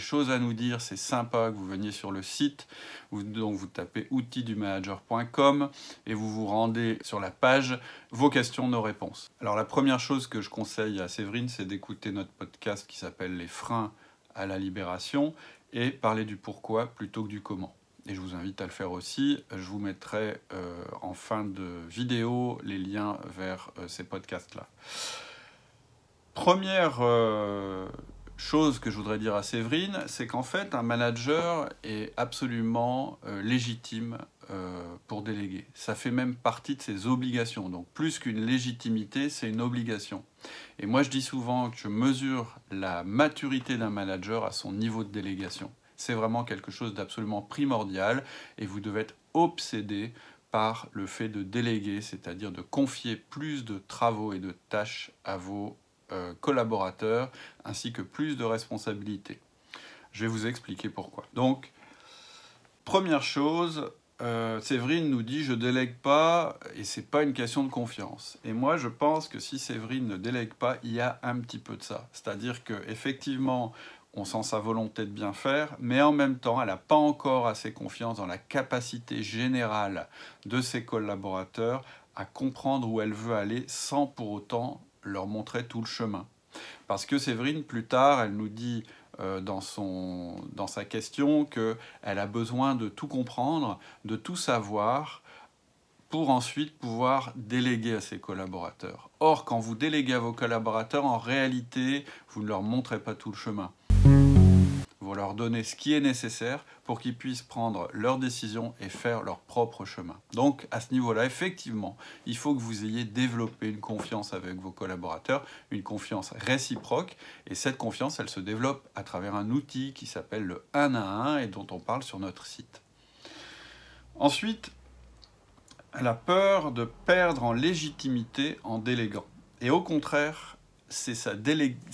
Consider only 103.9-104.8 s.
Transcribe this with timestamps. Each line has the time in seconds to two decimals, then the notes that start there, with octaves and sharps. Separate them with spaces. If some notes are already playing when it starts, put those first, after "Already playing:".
Already playing: F#1
104.05 C#3
104.36 F#2